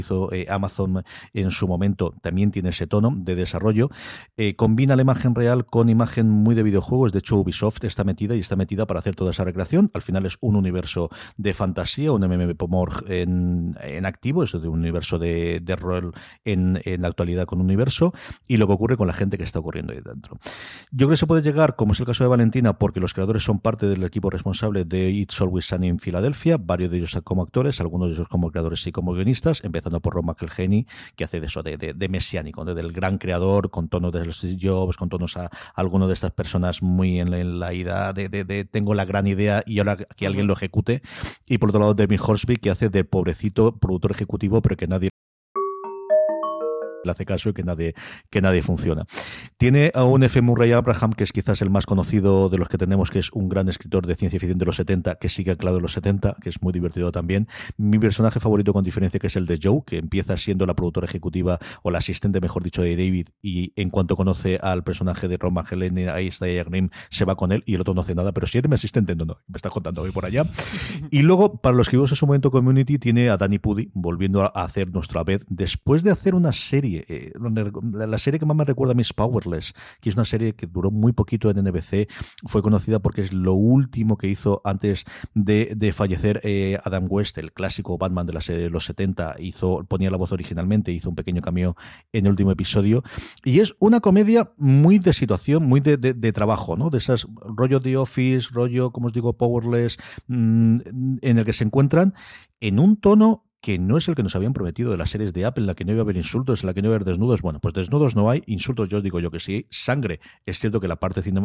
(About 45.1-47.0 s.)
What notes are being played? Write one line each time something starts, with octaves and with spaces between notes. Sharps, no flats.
G4
A#5
D#5
E4
C#6
A#4
C5